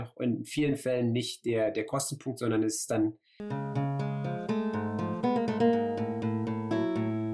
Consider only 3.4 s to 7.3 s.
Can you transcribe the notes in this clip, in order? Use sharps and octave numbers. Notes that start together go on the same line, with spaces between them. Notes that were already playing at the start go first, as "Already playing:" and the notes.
Already playing: G#3
C#3
C#3
G#3
F3
G#3 A3
G#2
F3
G#3 B3
A#3
G#2 A3
A#3
G#2
A2
A2
A2
F#3 E4
A2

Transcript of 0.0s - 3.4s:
auch in vielen Fällen nicht der, der Kostenpunkt, sondern es ist dann